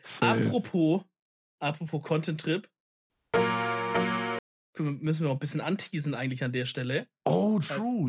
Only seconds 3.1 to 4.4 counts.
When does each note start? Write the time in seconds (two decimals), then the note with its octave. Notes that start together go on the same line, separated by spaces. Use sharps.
3.34 A#2 F#3 A#3 A#4
3.94 A#2 F#3 A#3